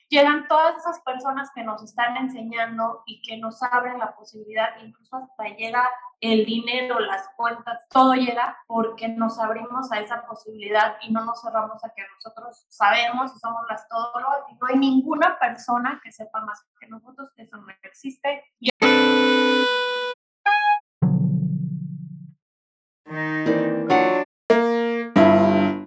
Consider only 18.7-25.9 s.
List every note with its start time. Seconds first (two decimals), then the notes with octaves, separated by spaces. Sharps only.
18.82 C4 D4 A4 B4
20.46 G#5
21.02 B2 D3 F3 F#3
23.09 D#3 D#4
23.46 E3 A#3 C4 D5
23.90 F#3 D4 F4 F#4 F#5
24.50 A#3
25.16 G1 G2 E4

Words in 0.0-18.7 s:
Llegan todas esas personas que nos están enseñando y que nos abren la posibilidad, incluso hasta llega el dinero, las cuentas, todo llega porque nos abrimos a esa posibilidad y no nos cerramos a que nosotros sabemos y somos las todo y no hay ninguna persona que sepa más que nosotros, que eso no existe y